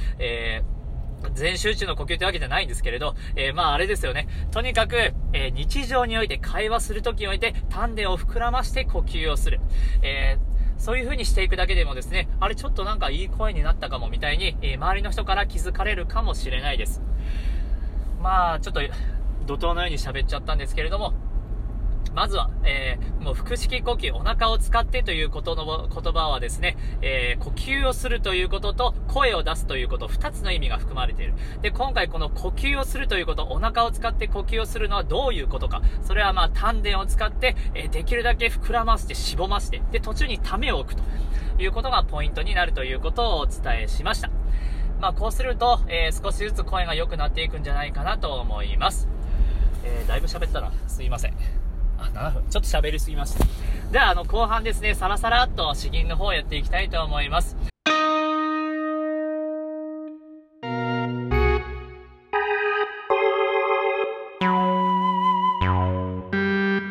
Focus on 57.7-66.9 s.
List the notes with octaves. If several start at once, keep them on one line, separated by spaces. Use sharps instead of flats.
D#4 D#5
B2 A#4 F5
C2 F#4 G#4 C#7
G#4 G5 G#5 A#5 B5 D#6
G4 A4 C#5 C6 D#6
F#3 B5
F#2
G3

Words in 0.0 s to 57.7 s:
えー全集中の呼吸ってわけじゃないんですけれど、えー、まああれですよね。とにかく、えー、日常において会話するときにおいて丹田を膨らまして呼吸をする。えー、そういう風にしていくだけでもですね、あれちょっとなんかいい声になったかもみたいに、え周りの人から気づかれるかもしれないです。まあちょっと怒涛のように喋っちゃったんですけれども、まずは、えー、もう腹式呼吸、お腹を使ってということの言葉はですね、えー、呼吸をするということと声を出すということ、二つの意味が含まれている。で、今回この呼吸をするということ、お腹を使って呼吸をするのはどういうことか。それはまあ丹田を使って、えー、できるだけ膨らませて、しぼませて、で、途中にためを置くということがポイントになるということをお伝えしました。まあこうすると、えー、少しずつ声が良くなっていくんじゃないかなと思います。えー、だいぶ喋ったらすいません。あ、7分。ちょっと喋りすぎました。では、あの、後半ですね、さらさらっと詩吟の方をやっていきたいと思います。